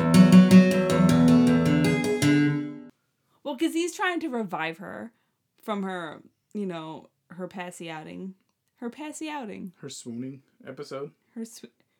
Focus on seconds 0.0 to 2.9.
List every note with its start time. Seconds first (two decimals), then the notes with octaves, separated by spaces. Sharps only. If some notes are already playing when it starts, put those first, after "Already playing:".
Already playing: E2
0.14 F#3
0.32 F#3
0.51 F#3
0.71 E2
0.90 E2
1.09 B2
1.28 A3
1.47 E2
1.66 D3
1.84 G#4
2.04 G#4
2.22 D3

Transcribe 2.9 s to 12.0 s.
Well, because he's trying to revive her from her, you know, her passy outing, her passy outing, her swooning episode. her sw-